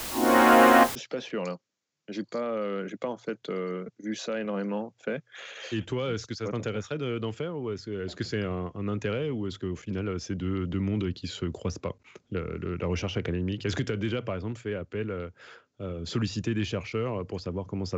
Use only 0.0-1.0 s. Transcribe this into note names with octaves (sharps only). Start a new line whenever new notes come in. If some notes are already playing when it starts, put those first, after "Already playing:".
A#3 C4 C#4 D#4 F4 F#4